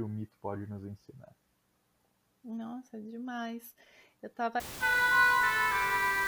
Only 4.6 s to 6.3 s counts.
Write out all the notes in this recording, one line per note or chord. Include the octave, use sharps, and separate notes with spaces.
B4 A5
B5
B5
C6
C6
A4 B5
G4
B5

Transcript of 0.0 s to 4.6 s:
o mito pode nos ensinar. Nossa, demais. Eu estava